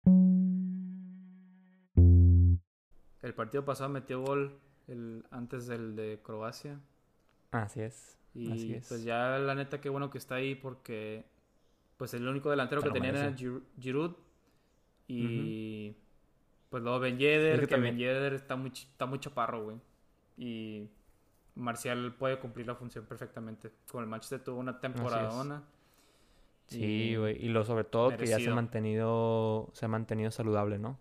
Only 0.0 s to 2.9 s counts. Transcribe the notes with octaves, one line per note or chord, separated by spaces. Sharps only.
F#3
F2